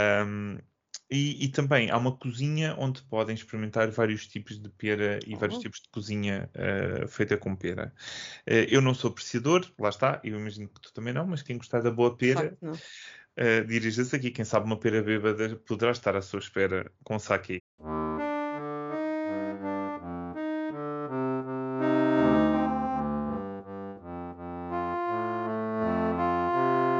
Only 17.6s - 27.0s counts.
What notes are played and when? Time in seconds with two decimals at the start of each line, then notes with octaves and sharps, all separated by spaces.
17.81 D#2
18.17 D4
18.53 D3
18.90 D#4
19.26 G2
19.63 D4
19.98 F2
20.35 D#4
20.71 D3
21.08 C3
21.44 C3
21.80 D#4
22.17 D2
22.53 C4
22.90 D2
23.26 G2
23.63 G2
23.99 F2
24.35 F2
24.71 F4
25.08 A2
25.44 A3
25.81 F2
26.17 F4
26.53 C3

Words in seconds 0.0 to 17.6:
Um, e, e, também há uma cozinha onde podem experimentar vários tipos de pera e oh. vários tipos de cozinha uh, feita com pera. Uh, eu não sou apreciador, lá está, eu imagino que tu também não, mas quem gostar da boa pera, uh, dirija-se aqui. Quem sabe uma pera bêbada poderá estar à sua espera com sake.